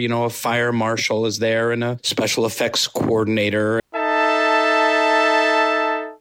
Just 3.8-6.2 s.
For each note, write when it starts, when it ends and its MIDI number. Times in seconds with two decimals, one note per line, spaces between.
3.95 6.13 63
3.95 6.13 69
3.95 6.13 76
3.95 6.13 81